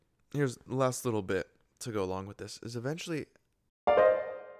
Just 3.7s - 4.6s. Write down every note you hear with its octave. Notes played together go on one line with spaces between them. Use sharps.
D5 F5
C5 D#5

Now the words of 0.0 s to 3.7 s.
here's the last little bit to go along with this is eventually